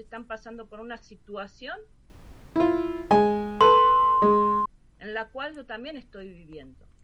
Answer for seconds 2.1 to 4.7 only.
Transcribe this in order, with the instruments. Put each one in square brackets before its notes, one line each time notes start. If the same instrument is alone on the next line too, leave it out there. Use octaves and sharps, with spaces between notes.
[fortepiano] E4 F4
G#3 G#5
[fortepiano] A4 B4 [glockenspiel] C6
[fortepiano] G#3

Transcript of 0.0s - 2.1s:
están pasando por una situación